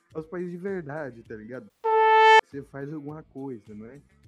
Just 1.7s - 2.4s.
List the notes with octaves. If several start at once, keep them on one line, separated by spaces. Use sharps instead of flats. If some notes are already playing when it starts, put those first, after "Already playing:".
A4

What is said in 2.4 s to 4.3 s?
Que você faz alguma coisa, não é?